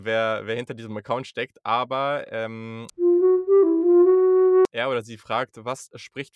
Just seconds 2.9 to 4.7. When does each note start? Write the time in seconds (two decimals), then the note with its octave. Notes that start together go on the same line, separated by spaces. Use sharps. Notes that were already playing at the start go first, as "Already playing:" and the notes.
2.99 F4
3.20 F#4
3.48 G4
3.63 E4
3.83 F4
4.04 F#4